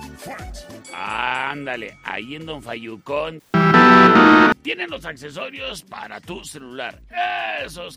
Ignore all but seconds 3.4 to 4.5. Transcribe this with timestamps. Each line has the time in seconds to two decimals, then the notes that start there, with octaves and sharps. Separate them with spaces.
3.54 E3 G3
3.74 F#3 B3 E4 G4 A4
4.15 A3 A#3 D#4 F4 F#4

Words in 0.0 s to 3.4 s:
Ándale, ahí en Don Fayucón